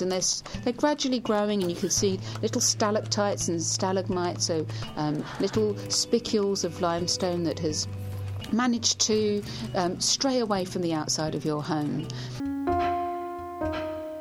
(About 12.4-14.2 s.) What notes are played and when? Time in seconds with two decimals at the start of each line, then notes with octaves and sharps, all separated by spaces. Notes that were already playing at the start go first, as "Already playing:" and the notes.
Already playing: C#4
12.67 F4
13.61 D#4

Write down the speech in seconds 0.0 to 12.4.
and they're, they're gradually growing, and you can see little stalactites and stalagmites, so um, little spicules of limestone that has managed to um, stray away from the outside of your home.